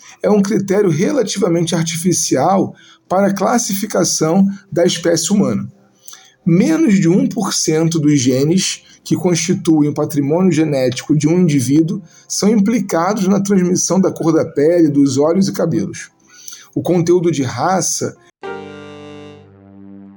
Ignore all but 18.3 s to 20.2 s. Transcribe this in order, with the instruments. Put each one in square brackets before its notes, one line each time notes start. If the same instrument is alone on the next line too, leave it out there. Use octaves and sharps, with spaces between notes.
[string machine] G2 [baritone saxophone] D3 [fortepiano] G4 A#4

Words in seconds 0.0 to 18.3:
é um critério relativamente artificial para a classificação da espécie humana. Menos de 1% dos genes que constituem o patrimônio genético de um indivíduo são implicados na transmissão da cor da pele, dos olhos e cabelos. O conteúdo de raça